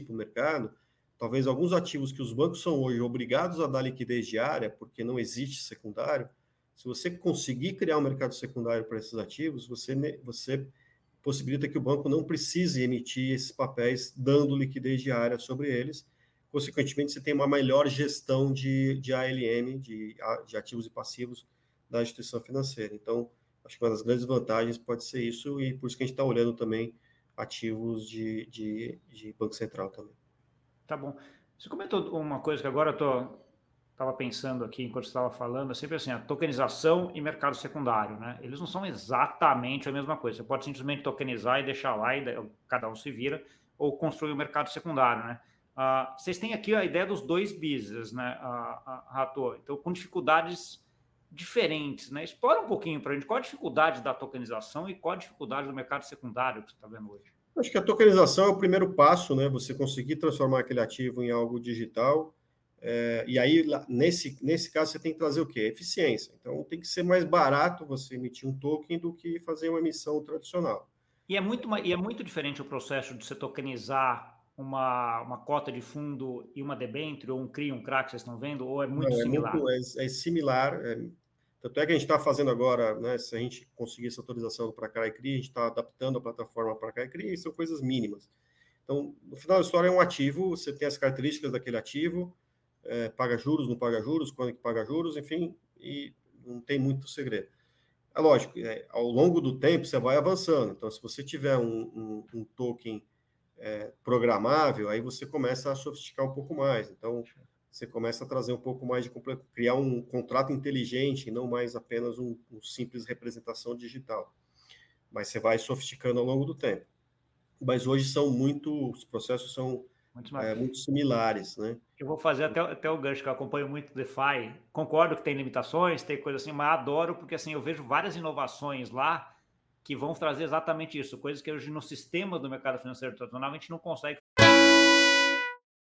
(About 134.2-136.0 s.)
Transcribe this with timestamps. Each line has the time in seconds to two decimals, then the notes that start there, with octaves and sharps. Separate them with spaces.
134.39 C#4 E4 B4